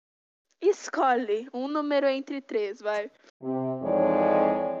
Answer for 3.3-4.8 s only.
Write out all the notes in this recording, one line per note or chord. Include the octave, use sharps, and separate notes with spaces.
C3
F2 E3 G#3 D#4 C#5 D5